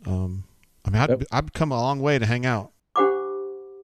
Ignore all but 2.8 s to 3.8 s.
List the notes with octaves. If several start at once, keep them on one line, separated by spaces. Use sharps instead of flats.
D4 G4 C5 F#5 B5 D6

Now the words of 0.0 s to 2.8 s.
Um, I mean, I'd, Yep. I'd come a long way to hang out.